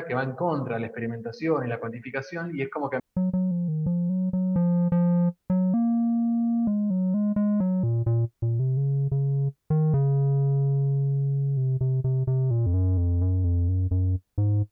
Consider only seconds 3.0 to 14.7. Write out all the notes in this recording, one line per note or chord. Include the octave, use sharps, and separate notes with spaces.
F#3
F#3
F3
D#3
F3
F#3
F#3
F3
F3
F#3
A#3
G#3
F#3
G#3
G#3
F#3
A#2
A#2
A#2
C3
C#3
C#3
D#3
C#3
C3
C3
C3
C3
A#2
F2
F#2
F2
F#2
F2
F#2
F#2
G#2